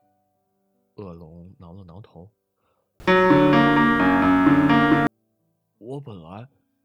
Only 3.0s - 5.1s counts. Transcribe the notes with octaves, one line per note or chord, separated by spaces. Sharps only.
F#3
D3
A#3
A#3
F#2
F#2
D3
A#3
D3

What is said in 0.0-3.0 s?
恶龙挠了挠头。